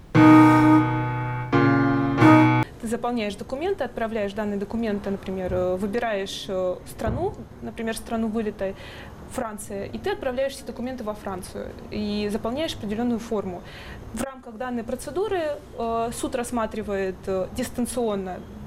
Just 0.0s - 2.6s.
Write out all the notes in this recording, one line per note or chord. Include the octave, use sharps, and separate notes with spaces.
B2 D#3 D#4
A#2 C#3
A#2
B2 D#4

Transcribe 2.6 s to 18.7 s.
ты заполняешь документы, отправляешь данные документы, например, э, выбираешь э, страну, например, страну вылета, Франция, и ты отправляешь все документы во Францию и заполняешь определенную форму. В рамках данной процедуры э, суд рассматривает э, дистанционно